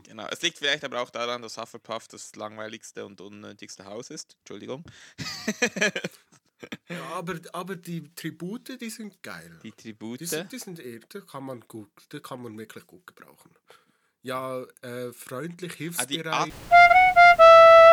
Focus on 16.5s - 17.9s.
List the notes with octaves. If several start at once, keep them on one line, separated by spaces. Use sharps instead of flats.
F5
F5
F#5
F5
E5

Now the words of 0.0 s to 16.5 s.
Genau, es liegt vielleicht aber auch daran, dass Hufflepuff das langweiligste und unnötigste Haus ist. Entschuldigung. Ja, aber, aber die Tribute, die sind geil. Die Tribute. Die sind, die sind eher, die kann man gut, die kann man wirklich gut gebrauchen. Ja, äh, freundlich, ah, die hilfsbereit.